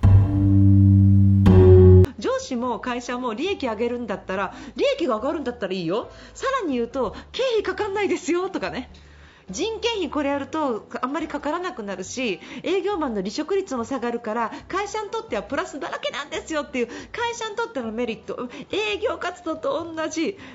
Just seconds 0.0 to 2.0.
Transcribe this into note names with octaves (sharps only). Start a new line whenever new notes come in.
G2
F#2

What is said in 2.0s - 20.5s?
上司も会社も利益上げるんだったら利益が上がるんだったらいいよ。さらに言うと経費かかんないですよとかね。人件費これやるとあんまりかからなくなるし営業マンの離職率も下がるから会社にとってはプラスだらけなんですよっていう会社にとってのメリット営業活動と同じ